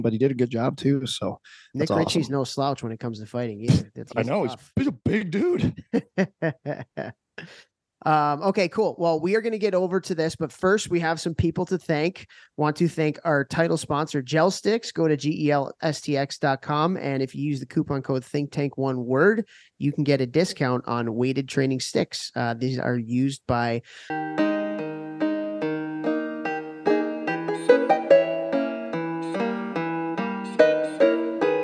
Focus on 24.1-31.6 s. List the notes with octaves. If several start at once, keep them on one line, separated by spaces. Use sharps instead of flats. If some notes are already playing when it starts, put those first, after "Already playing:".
Already playing: D#3 G4
G#3 D#4
D#3
G#3 D#4
D#3
A#3 D#4
D#3 G4
A#3 D#4 G#4
E3 G4
G#4
A#3 C#4 E4 G#4 B4
D#5 G5
E3 C#5 E5
A#3 C#4 E4
E3
G3
A#3
E3
G3 A#3
D#3 B4 D#5
A#3 E4 A#4 C#5
D#3 G#4 B4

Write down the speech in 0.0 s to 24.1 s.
But he did a good job too. So Nick Ritchie's no slouch when it comes to fighting either. I know he's, he's, a big dude. Um, okay, cool. Well, we are going to get over to this, but first we have some people to thank. Want to thank our title sponsor, GelStx. Go to gelstx.com. And if you use the coupon code Think Tank one word, you can get a discount on weighted training sticks. Uh, these are used by